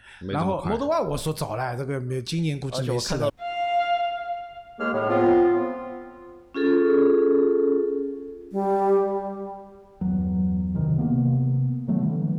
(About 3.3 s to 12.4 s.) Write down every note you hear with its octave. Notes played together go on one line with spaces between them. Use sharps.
F5
D#2 G#3 A#3 G#4 F6
A2
F3 B3 C4 F4
C#4 F4 G#4 A4
G3
G1 E2 F#3
G#1 D2 C3 D#3
C3 A#3 B3
D#3 F#3 A3 B3
D3 E3 G3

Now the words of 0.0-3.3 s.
然后 Model Y 我说早了，这个没今年估计没事的，对吧？